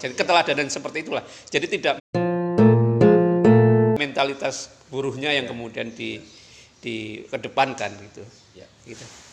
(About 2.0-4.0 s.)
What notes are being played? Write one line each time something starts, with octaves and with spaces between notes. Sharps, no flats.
F3
A#2 A3
F3 G#3
A#2 A3